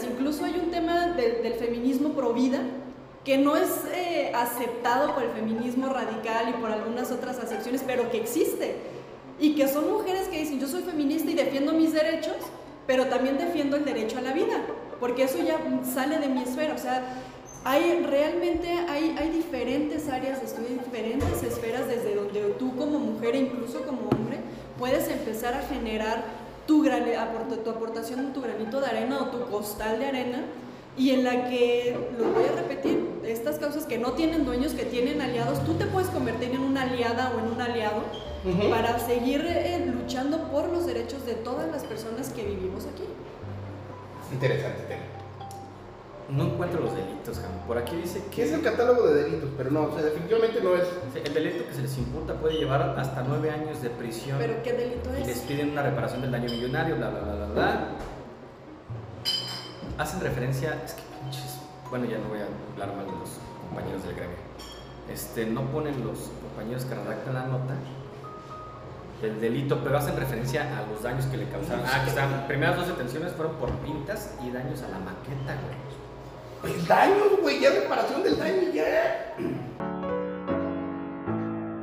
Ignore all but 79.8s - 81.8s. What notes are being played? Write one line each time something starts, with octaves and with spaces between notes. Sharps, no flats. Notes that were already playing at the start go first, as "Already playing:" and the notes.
Already playing: D2 D3 F#3 C#5
C#5
B4
F#1 F#2 C#3 E3 C#5
A1 A2 E3